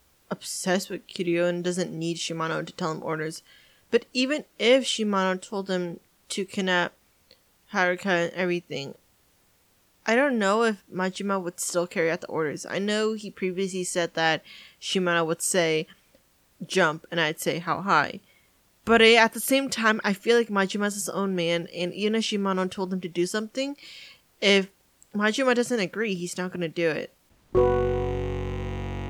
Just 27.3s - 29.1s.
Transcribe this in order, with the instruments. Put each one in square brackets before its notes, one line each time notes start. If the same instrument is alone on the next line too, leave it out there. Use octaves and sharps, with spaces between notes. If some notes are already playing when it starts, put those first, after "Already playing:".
[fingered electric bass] F#1 [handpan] F#4 B4